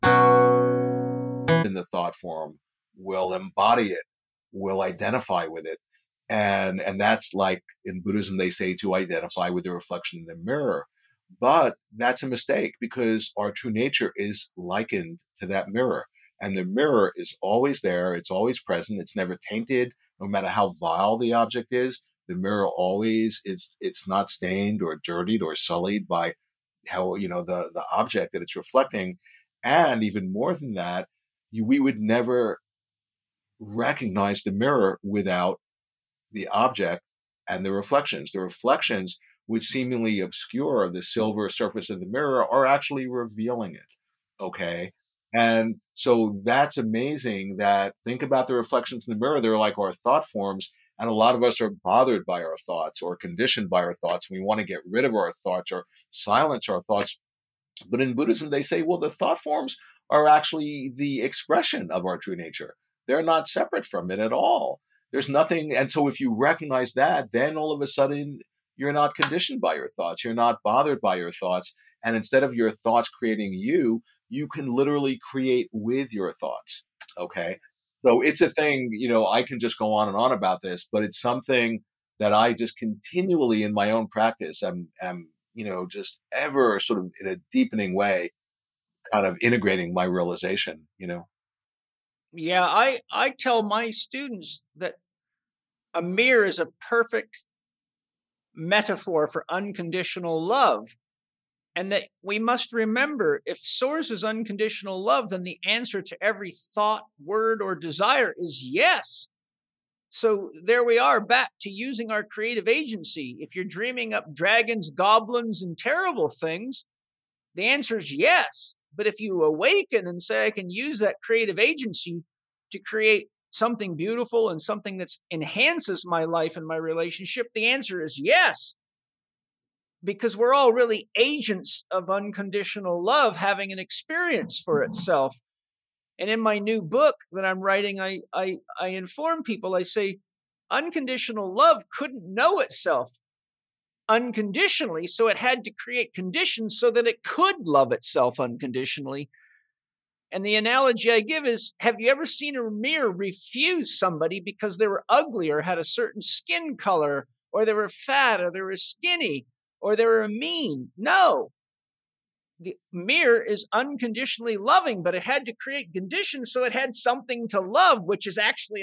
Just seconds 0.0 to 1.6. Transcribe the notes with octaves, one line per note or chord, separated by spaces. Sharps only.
B2 F#3 C#4 F#4
E3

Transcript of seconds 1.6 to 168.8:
in the thought form, will embody it, will identify with it. And, and that's like in Buddhism, they say to identify with the reflection in the mirror. But that's a mistake because our true nature is likened to that mirror. And the mirror is always there. It's always present. It's never tainted, no matter how vile the object is. The mirror always is, it's not stained or dirtied or sullied by how you know the the object that it's reflecting, and even more than that, you, we would never recognize the mirror without the object and the reflections. The reflections, which seemingly obscure the silver surface of the mirror, are actually revealing it. Okay. And so that's amazing that think about the reflections in the mirror. They're like our thought forms and a lot of us are bothered by our thoughts or conditioned by our thoughts. We want to get rid of our thoughts or silence our thoughts. But in Buddhism, they say, well, the thought forms are actually the expression of our true nature. They're not separate from it at all. There's nothing. And so if you recognize that, then all of a sudden you're not conditioned by your thoughts. You're not bothered by your thoughts. And instead of your thoughts creating you, you can literally create with your thoughts. Okay. So it's a thing, you know, I can just go on and on about this, but it's something that I just continually in my own practice am, am, you know, just ever sort of in a deepening way, kind of integrating my realization, you know. Yeah, I, I tell my students that a mirror is a perfect metaphor for unconditional love and that we must remember if source is unconditional love, then the answer to every thought, word, or desire is yes. So there we are back to using our creative agency. If you're dreaming up dragons, goblins, and terrible things, the answer is yes. But if you awaken and say, I can use that creative agency to create something beautiful and something that enhances my life and my relationship, the answer is yes because we're all really agents of unconditional love having an experience for itself. And in my new book that I'm writing, I, I, I inform people, I say, unconditional love couldn't know itself unconditionally, so it had to create conditions so that it could love itself unconditionally. And the analogy I give is have you ever seen a mirror refuse somebody because they were ugly or had a certain skin color or they were fat or they were skinny? Or they were mean. No. The mirror is unconditionally loving, but it had to create conditions so it had something to love, which is actually